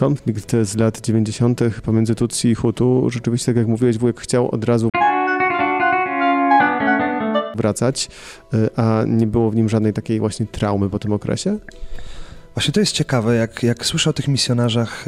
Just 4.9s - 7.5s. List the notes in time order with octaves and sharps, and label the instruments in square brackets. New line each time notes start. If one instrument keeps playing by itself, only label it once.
[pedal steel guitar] F4
[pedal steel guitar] D4 F#4 [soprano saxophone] G#5
[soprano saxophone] F#5
[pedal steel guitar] F#4
[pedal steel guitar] F4 [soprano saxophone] F5
[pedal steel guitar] D4 F#4
[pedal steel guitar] F4 [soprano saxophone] F#5
[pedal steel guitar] F#4
C#4 F4
[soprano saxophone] F5
G#5
[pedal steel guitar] B3 D4 [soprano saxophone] F#5
[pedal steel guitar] A3 C#4
[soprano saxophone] F#5
[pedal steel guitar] B3 D4
A3
[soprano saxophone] D5